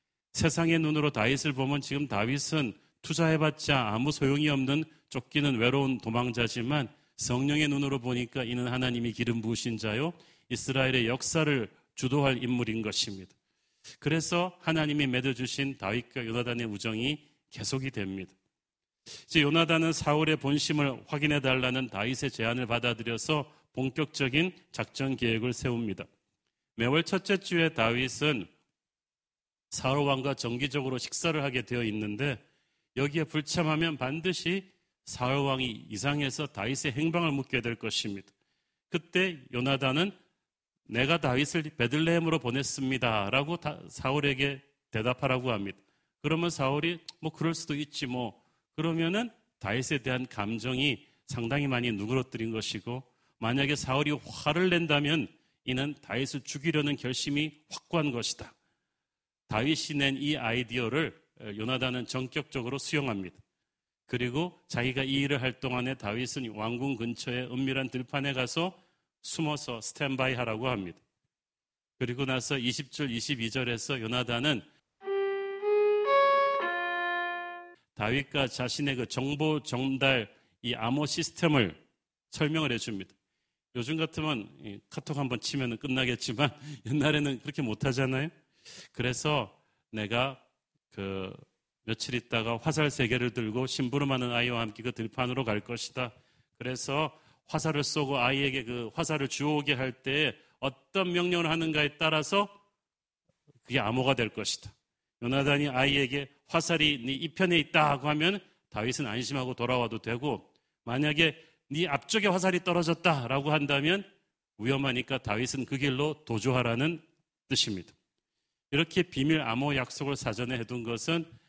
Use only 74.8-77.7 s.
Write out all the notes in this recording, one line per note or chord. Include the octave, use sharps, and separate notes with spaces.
G4
G#4
C#5
F4